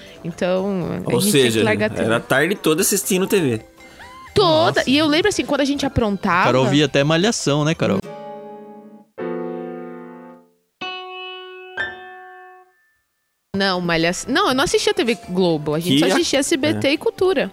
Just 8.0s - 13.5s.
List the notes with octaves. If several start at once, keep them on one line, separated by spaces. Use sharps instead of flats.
D#3 G#3 A3 C#4 G#4 D5
F3 B3 F#4 A4 C5
F#4
G6 A6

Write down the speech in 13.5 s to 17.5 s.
Não, malhação. Não, eu não assistia TV Globo. A gente Que só a- assistia SBT e Cultura.